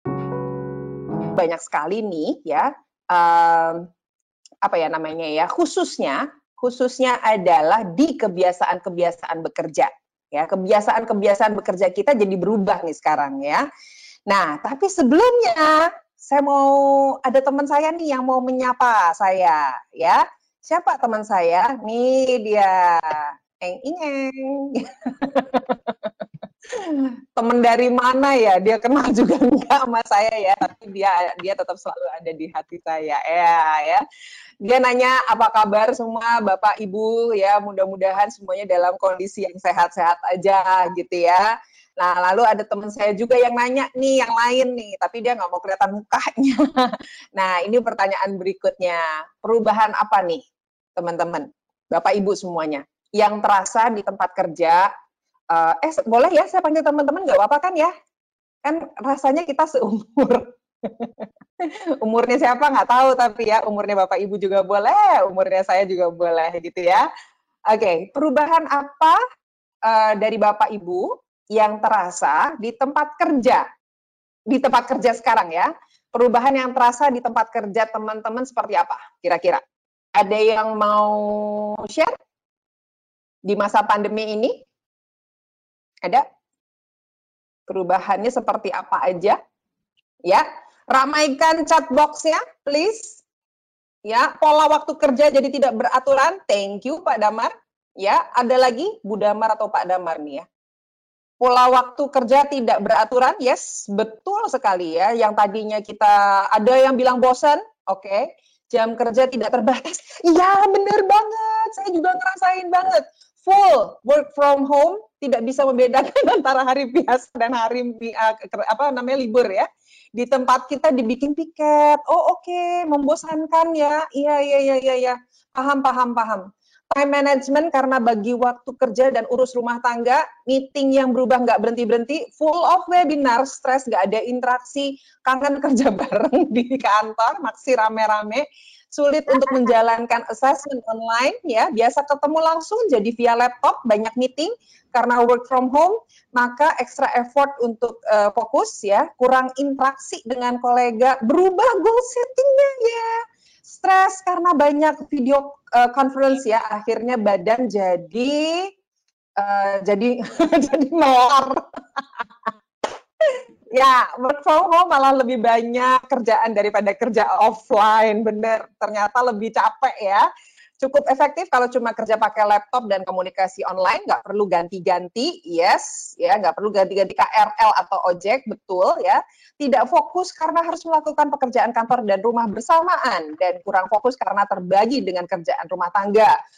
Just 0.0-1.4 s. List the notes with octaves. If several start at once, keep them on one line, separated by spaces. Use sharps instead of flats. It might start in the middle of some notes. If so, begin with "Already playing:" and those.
C#2 C#3 F#3 F#4
B4
G#1 G#2 E3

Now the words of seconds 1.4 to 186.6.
banyak sekali nih ya. Um, apa ya namanya ya? Khususnya khususnya adalah di kebiasaan-kebiasaan bekerja Ya, kebiasaan-kebiasaan bekerja kita jadi berubah nih sekarang ya. Nah, tapi sebelumnya saya mau ada teman saya nih yang mau menyapa saya ya. Siapa teman saya? Nih dia. Eng eng. temen dari mana ya? Dia kenal juga enggak sama saya ya tapi dia dia tetap selalu ada di hati saya. Ya ya. Dia nanya apa kabar semua bapak ibu? Ya mudah-mudahan semuanya dalam kondisi yang sehat-sehat aja gitu ya. Nah lalu ada teman saya juga yang nanya nih yang lain nih tapi dia nggak mau kelihatan mukanya. Nah ini pertanyaan berikutnya. Perubahan apa nih teman-teman? Bapak ibu semuanya? Yang terasa di tempat kerja uh, eh boleh ya saya panggil teman-teman nggak apa-apa kan ya? Kan rasanya kita seumur. umurnya siapa nggak tahu tapi ya umurnya bapak ibu juga boleh, umurnya saya juga boleh gitu ya. Oke, okay, perubahan apa uh, dari bapak ibu yang terasa di tempat kerja, di tempat kerja sekarang ya? Perubahan yang terasa di tempat kerja teman-teman seperti apa? Kira-kira ada yang mau share di masa pandemi ini? Ada? Perubahannya seperti apa aja? Ya, ramaikan chat box-nya, please. Ya, pola waktu kerja jadi tidak beraturan. Thank you Pak Damar. Ya, ada lagi Bu Damar atau Pak Damar nih ya. Pola waktu kerja tidak beraturan, yes, betul sekali ya. Yang tadinya kita ada yang bilang bosan, oke. Okay. Jam kerja tidak terbatas, iya bener banget. Saya juga ngerasain banget full work from home tidak bisa membedakan antara hari biasa dan hari uh, apa namanya libur ya. Di tempat kita dibikin piket. Oh oke, okay. membosankan ya. Iya iya iya iya iya. Paham paham paham. time management karena bagi waktu kerja dan urus rumah tangga, meeting yang berubah nggak berhenti-berhenti, full of webinar, stres, nggak ada interaksi, kangen kerja bareng di kantor, maksi rame-rame, sulit untuk menjalankan assessment online, ya. Biasa ketemu langsung jadi via laptop, banyak meeting. Karena work from home, maka extra effort untuk uh, fokus ya, kurang interaksi dengan kolega, berubah goal settingnya ya. Stres karena banyak video uh, conference ya. Akhirnya badan jadi uh, jadi jadi melar ya work from home malah lebih banyak kerjaan daripada kerja offline bener ternyata lebih capek ya cukup efektif kalau cuma kerja pakai laptop dan komunikasi online, nggak perlu ganti-ganti, yes, ya nggak perlu ganti-ganti KRL atau ojek, betul ya. Tidak fokus karena harus melakukan pekerjaan kantor dan rumah bersamaan dan kurang fokus karena terbagi dengan kerjaan rumah tangga.